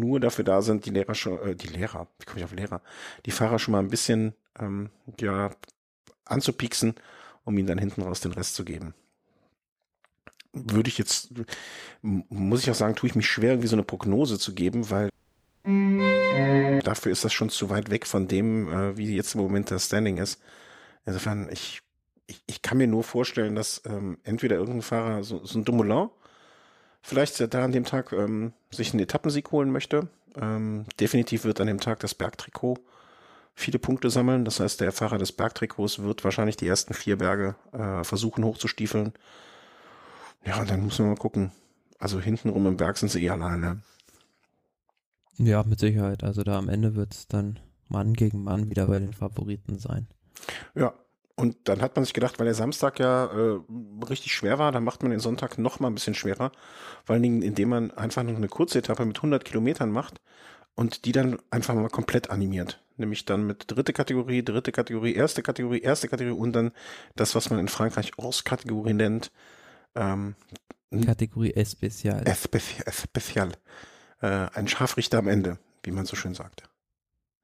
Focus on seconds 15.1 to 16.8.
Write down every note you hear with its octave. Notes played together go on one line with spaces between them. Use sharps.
G3
C5
C#3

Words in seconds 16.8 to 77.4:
dafür ist das schon zu weit weg von dem, äh, wie jetzt im Moment das Standing ist. Insofern, ich, ich, ich kann mir nur vorstellen, dass ähm, entweder irgendein Fahrer, so, so ein Dumoulin, vielleicht da an dem Tag ähm, sich einen Etappensieg holen möchte. Ähm, definitiv wird an dem Tag das Bergtrikot viele Punkte sammeln. Das heißt, der Fahrer des Bergtrikots wird wahrscheinlich die ersten vier Berge äh, versuchen hochzustiefeln. Ja, und dann muss man mal gucken. Also hintenrum im Berg sind sie eh alleine. Ja, mit Sicherheit. Also da am Ende wird es dann Mann gegen Mann wieder bei den Favoriten sein. Ja, und dann hat man sich gedacht, weil der Samstag ja äh, richtig schwer war, dann macht man den Sonntag noch mal ein bisschen schwerer. Vor allen Dingen, indem man einfach noch eine kurze Etappe mit 100 Kilometern macht und die dann einfach mal komplett animiert. Nämlich dann mit dritte Kategorie, dritte Kategorie, erste Kategorie, erste Kategorie und dann das, was man in Frankreich Hors-Kategorie nennt. Ähm, Kategorie Especial. Especial. Especial. Äh, ein Scharfrichter am Ende, wie man so schön sagt.